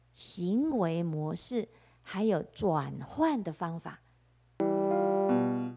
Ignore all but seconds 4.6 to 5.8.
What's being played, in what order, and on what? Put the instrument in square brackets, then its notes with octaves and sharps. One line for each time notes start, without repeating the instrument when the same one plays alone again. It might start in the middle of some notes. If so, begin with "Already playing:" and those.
Already playing: [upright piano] E3 [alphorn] G3
[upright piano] F4
B2